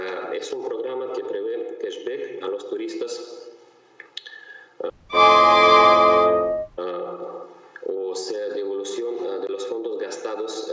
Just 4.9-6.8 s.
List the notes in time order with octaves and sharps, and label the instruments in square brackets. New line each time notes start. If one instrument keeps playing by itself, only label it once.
[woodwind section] F2 A2 D#5 [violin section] G#5 C6 D6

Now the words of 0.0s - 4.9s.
es un programa que prevé cashback a los turistas